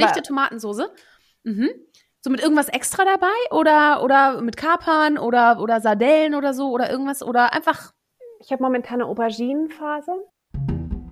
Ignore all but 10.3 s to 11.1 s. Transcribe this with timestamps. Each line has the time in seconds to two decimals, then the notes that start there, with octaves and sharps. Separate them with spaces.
10.54 C#3
10.68 E2 D#3
10.91 F3 B3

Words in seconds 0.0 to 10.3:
schlichte Tomatensoße. Mhm. So mit irgendwas extra dabei? Oder, oder mit Kapern oder, oder Sardellen oder so oder irgendwas? Oder einfach. Ich habe momentan eine Auberginenphase